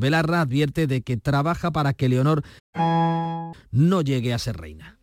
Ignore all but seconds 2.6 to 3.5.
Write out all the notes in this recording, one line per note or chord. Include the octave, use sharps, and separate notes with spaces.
E3 G#5